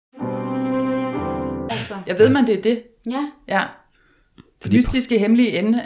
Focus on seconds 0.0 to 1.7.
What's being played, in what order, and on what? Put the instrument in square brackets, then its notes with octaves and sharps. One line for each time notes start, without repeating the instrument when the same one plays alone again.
[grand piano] B2 G3 D4 [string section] C4
[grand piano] E2 D3 G3 D4 G4